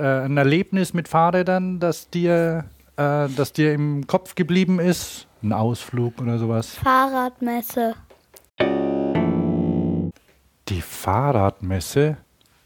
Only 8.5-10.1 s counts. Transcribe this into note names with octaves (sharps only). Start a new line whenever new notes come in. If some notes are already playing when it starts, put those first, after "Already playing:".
C#2 F#4 D5 D#5
A#1 F#2 E3 A3